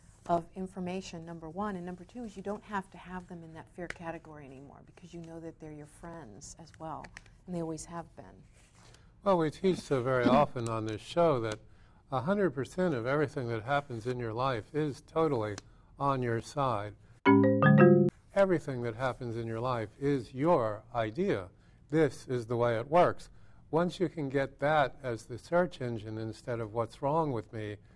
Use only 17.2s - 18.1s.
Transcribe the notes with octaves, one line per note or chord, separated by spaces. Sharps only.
A2 G#3 C#4 G4 B5
C5
D3 F#3 G#3
G3 F4 F#4 C5